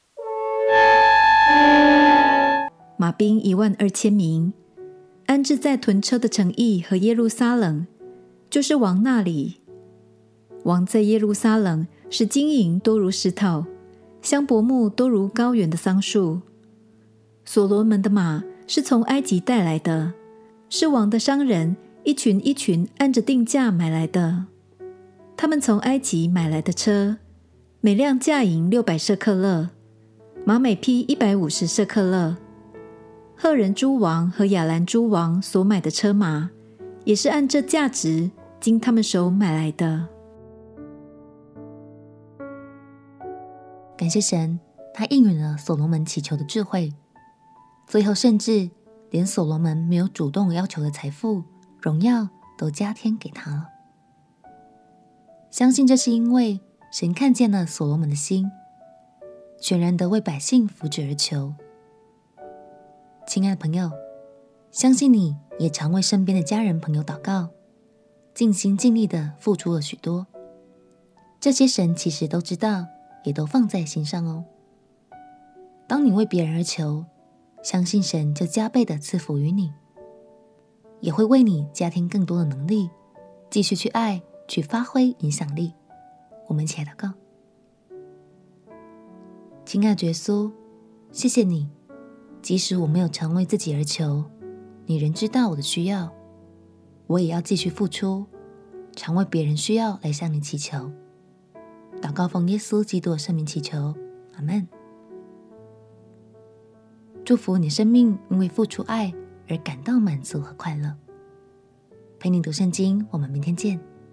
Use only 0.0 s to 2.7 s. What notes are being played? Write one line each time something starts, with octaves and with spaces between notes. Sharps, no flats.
A4 C#5
G#5 A5
D2 B2 C#4 D4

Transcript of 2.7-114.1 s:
马兵一万二千名，安置在屯车的城邑和耶路撒冷，就是王那里。王在耶路撒冷使金银多如石头，香柏木多如高原的桑树。所罗门的马是从埃及带来的，是王的商人一群一群按着定价买来的。他们从埃及买来的车，每辆价银六百舍客勒，马每匹一百五十舍客勒。赫人诸王和亚兰诸王所买的车马，也是按这价值经他们手买来的。感谢神，他应允了所罗门祈求的智慧，最后甚至连所罗门没有主动要求的财富、荣耀都加添给他了。相信这是因为神看见了所罗门的心，全然的为百姓福祉而求。亲爱的朋友，相信你也常为身边的家人朋友祷告，尽心尽力的付出了许多。这些神其实都知道，也都放在心上哦。当你为别人而求，相信神就加倍的赐福于你，也会为你加添更多的能力，继续去爱，去发挥影响力。我们一起来祷告，亲爱的耶稣，谢谢你。即使我没有常为自己而求，你仍知道我的需要，我也要继续付出，常为别人需要来向你祈求。祷告告奉耶稣基督的圣名祈求，阿门。祝福你生命因为付出爱而感到满足和快乐。陪你读圣经，我们明天见。